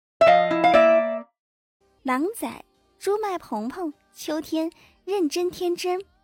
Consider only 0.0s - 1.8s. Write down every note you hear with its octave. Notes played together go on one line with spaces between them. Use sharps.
E5
F3 D#5 F5
E4
F5
A#3 D5 E5